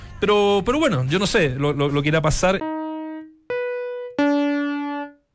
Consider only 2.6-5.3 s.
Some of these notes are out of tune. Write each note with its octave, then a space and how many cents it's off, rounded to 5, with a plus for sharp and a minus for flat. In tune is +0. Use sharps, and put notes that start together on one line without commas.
D#4 +15
B4 -10
D4 -35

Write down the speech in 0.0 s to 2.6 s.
Pero, pero bueno, yo no sé lo, lo- lo que irá a pasar.